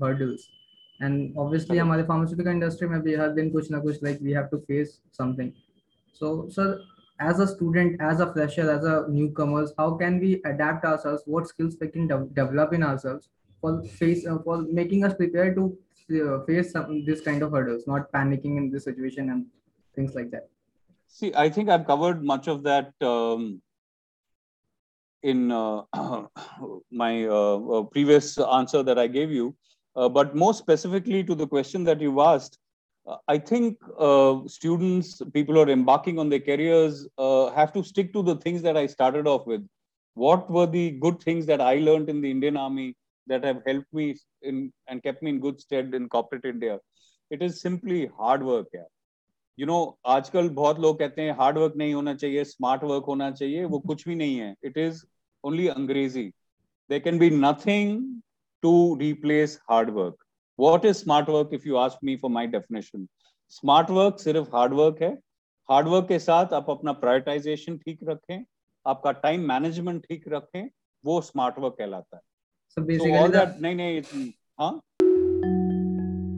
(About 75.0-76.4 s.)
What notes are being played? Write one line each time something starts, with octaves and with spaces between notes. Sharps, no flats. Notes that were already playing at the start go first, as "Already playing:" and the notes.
Already playing: E4 F#4
F2
F#3
F#3
F2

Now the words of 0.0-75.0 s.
hurdles and obviously हमारे pharmaceutical industry में भी हर दिन कुछ ना कुछ like we have to face something so sir as a student as a fresher as a newcomers how can we adapt ourselves what skills we can de develop in ourselves for face uh, for making us prepared to uh, face some, this kind of hurdles not panicking in this situation and things like that see i think i've covered much of that um, in uh, my uh, uh, previous answer that i gave you uh, but more specifically to the question that you've asked, uh, I think uh, students, people who are embarking on their careers, uh, have to stick to the things that I started off with. What were the good things that I learned in the Indian Army that have helped me in and kept me in good stead in corporate India? It is simply hard work. Yeah. You know आजकल बहुत लोग कहते हैं hard work नहीं होना चाहिए smart work होना चाहिए वो कुछ भी नहीं है it is only Angrezi. There can be nothing to replace hard work. What is smart work if you ask me for my definition? Smart work सिर्फ़ hard work है हार्ड वर्क के साथ आप अपना प्रायोरिटाइजेशन ठीक रखें आपका टाइम मैनेजमेंट ठीक रखें वो स्मार्ट वर्क कहलाता है So so basically, all the that नहीं नहीं हाँ